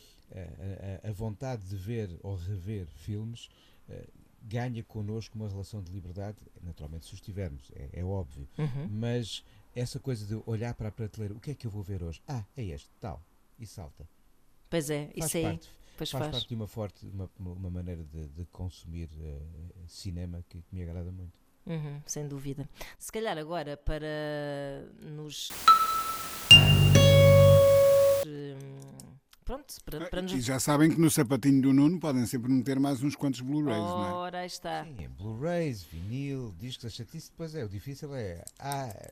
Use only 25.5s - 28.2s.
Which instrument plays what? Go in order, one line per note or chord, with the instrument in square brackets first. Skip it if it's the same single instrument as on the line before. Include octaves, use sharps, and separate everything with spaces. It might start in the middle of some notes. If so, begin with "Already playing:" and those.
[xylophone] E6
[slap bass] G1 A#2 C#3 [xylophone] F7
[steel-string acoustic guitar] C#5